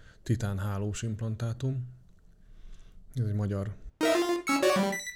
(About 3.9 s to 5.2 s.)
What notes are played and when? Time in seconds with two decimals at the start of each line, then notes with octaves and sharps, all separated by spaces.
4.01 D#4 A#4 E5
4.15 F4
4.47 C#4 E6 C#7
4.62 F#4 C#5 D5
4.76 G3
4.92 B6